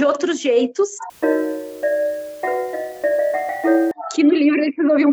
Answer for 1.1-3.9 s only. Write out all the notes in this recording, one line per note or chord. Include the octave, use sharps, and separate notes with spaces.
D#4 F#4 A#4 C#5 D#5 F5
D5 E5
F#4 B4 E5 F#5
D#5 F5
D5 E5
D#5 F5
E5 F#5
F5 G5
E4 A4 C#5 E5 F#5